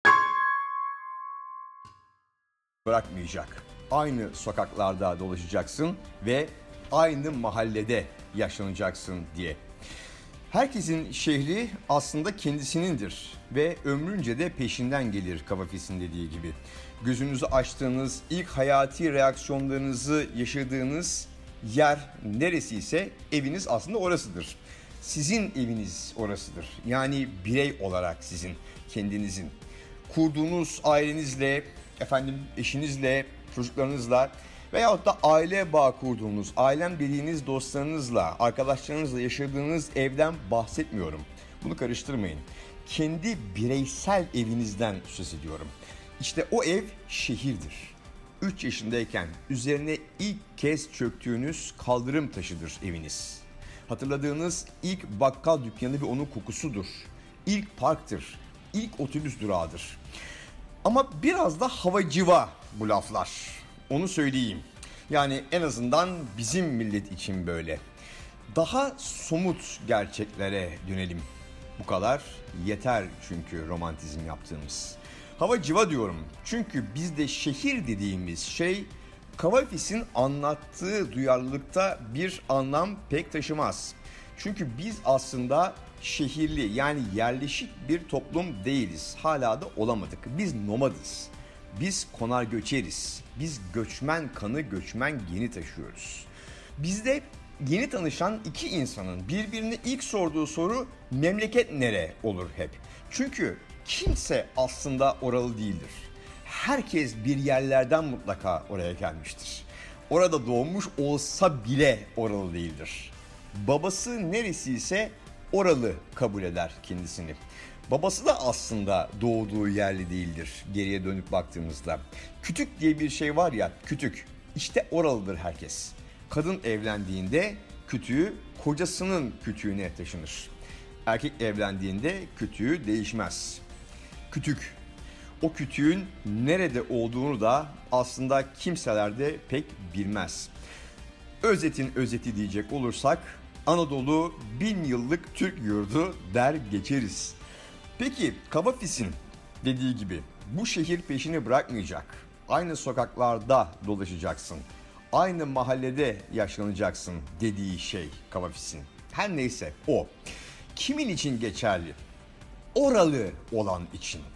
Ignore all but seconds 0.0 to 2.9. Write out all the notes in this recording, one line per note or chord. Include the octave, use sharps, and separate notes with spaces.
C6 C#6 G#6